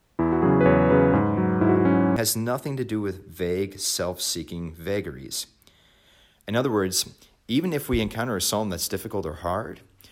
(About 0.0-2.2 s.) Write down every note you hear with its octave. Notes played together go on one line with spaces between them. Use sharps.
E2 E4
F#4
C#3 F#3 G#4
B4
E2 C#5
C#3 F#3 B4
G#2 B4
F#3
G#2 E4
F#4
E4
F#3 C#4